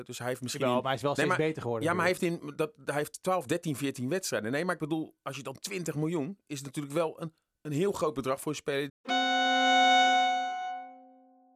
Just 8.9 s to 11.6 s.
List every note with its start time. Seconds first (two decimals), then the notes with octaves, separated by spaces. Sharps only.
9.07 C4 F#5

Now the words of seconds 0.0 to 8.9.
Dus hij heeft misschien... Jawel, maar hij is wel Nee, steeds maar- beter geworden. Ja, maar hij heeft, in, dat, hij heeft 12, 13, 14 wedstrijden. Nee, maar ik bedoel, als je dan 20 miljoen... is het natuurlijk wel een, een heel groot bedrag voor een speler...